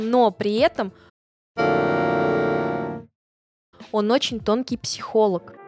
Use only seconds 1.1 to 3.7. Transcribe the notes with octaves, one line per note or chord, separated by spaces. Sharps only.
F2 A2 D3 F#3 A3 A#3